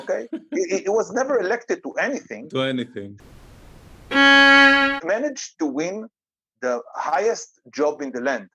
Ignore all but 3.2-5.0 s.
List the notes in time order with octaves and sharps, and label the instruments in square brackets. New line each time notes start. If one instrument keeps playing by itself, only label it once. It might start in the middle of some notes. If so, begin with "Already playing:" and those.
[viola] C#4